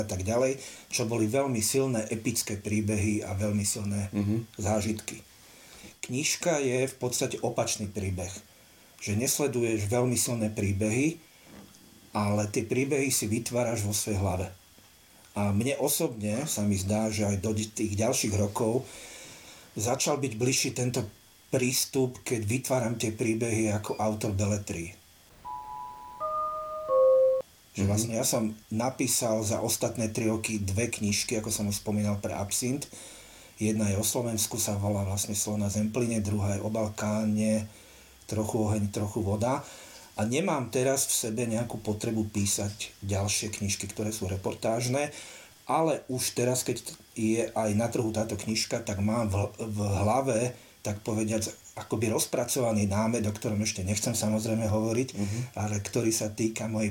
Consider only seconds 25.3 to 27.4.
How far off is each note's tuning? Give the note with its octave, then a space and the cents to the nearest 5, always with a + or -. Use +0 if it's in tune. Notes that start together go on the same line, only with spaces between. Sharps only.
G#5 +45 B5 +0
D#5 +0 D#6 -35
C5 +0 C#6 -15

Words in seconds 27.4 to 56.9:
Že mhm. vlastne ja som napísal za ostatné tri roky dve knižky, ako som už spomínal, pre Absint. Jedna je o Slovensku, sa volá vlastne Slona Zempline, druhá je o Balkáne, trochu oheň, trochu voda. A nemám teraz v sebe nejakú potrebu písať ďalšie knižky, ktoré sú reportážne, ale už teraz, keď je aj na trhu táto knižka, tak mám v, v hlave, tak povediať, akoby rozpracovaný námed, o ktorom ešte nechcem samozrejme hovoriť, uh-huh. ale ktorý sa týka mojej